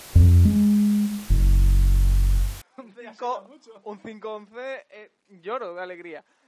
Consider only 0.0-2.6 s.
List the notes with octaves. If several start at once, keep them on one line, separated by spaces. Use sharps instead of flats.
F2
G#3
F#1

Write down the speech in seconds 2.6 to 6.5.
Un 5 un 5-11, eh, lloro de alegría.